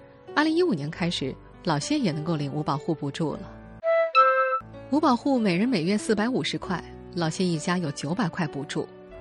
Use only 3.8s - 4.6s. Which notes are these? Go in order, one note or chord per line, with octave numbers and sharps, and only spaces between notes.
E5
C5 E6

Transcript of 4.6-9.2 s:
五保户每人每月四百五十块，老谢一家有九百块补助。